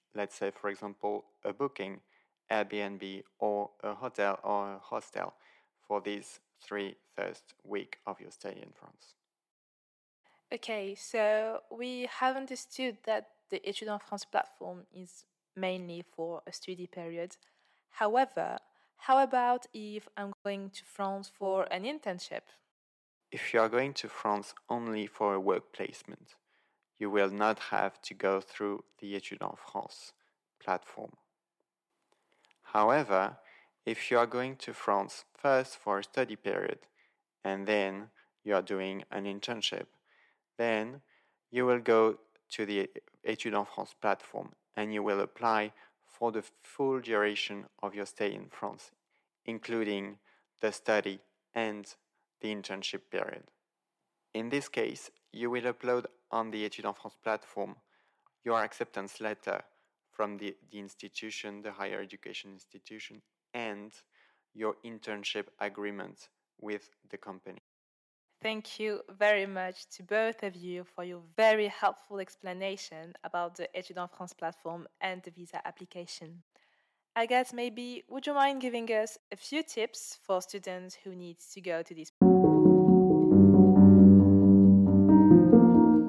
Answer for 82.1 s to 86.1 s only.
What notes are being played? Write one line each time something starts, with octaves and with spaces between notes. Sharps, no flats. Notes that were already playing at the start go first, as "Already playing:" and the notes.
F#3
D#3
F#3
F#3
D#3
G2
F#3
G2
G2
G2
G2
G2
G2
D#4
F3
A#3
D#4